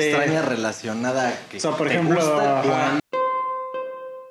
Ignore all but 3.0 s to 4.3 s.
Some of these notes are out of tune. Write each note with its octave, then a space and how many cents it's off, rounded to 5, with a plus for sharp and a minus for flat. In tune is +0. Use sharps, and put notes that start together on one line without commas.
C5 -15
C5 -10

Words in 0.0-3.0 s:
extraña relacionada a que O sea, por te ejemplo, gusta,